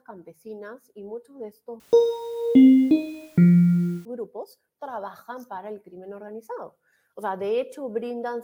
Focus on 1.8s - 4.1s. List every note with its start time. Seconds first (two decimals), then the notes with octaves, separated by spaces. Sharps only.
1.93 A#4
2.55 C4
2.91 D#4
3.38 F3